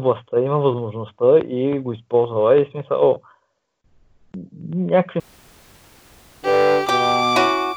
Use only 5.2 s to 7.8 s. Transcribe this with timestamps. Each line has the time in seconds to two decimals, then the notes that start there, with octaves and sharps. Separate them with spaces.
6.45 D3 G4 B4
6.89 B2 G4 D6
7.36 C#4 E4 F#4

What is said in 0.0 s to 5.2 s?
властта, има възможността и го използвала и смисъл, о, някакви